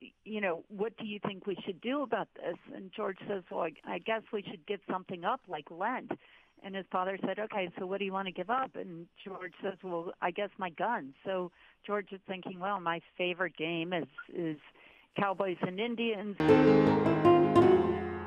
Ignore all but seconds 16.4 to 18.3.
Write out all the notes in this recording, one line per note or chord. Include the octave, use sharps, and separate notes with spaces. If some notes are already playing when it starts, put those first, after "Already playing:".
Already playing: D#2 D#3
C4 A4
G#3
G#2 A#4
D#3 E4
C4 F4
G#3
F4
F2 F#4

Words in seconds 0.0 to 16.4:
you know what do you think we should do about this and George says well I, guess we should give something up like Lent and his father said, okay, so what do you want to give up? And George says, well, I guess my guns. So George is thinking, well, my favorite game is, is Cowboys and Indians.